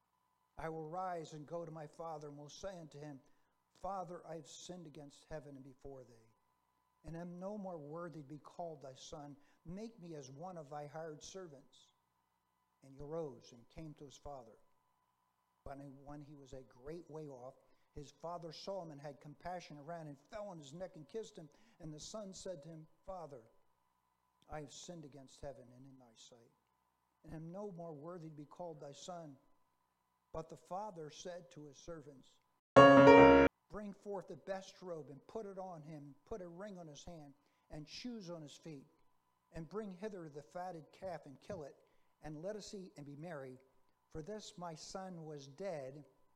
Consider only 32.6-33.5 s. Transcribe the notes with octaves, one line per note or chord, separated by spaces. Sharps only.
C#3 C#5
C#3
A#4
C#2